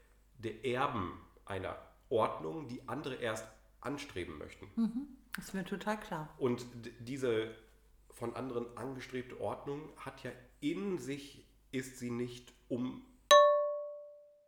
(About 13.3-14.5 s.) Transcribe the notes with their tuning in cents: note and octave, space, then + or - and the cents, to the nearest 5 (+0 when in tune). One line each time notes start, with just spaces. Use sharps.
D5 +0 C#6 +0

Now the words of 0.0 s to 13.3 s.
der Erben einer Ordnung, die andere erst anstreben möchten. Das ist mir total klar. Und diese von anderen angestrebte Ordnung hat ja in sich, ist sie nicht um,